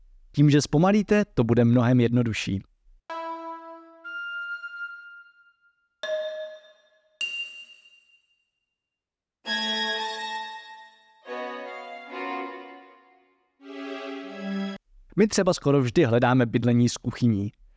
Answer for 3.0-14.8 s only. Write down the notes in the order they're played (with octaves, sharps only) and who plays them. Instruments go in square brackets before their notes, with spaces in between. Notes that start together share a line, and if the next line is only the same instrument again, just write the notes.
[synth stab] E4
[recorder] F6
[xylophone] D#5
F7
[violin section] A3 G#6 A#6
A5 A#6
B3 C#4 F#4 B4 C#5 D#5
F5
B3 C#4 F4 F#4 A#4
[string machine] C#4 G4 G#4 E5
G3 E5 G#6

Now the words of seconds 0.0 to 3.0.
Tím, že zpomalíte, to bude mnohem jednodušší.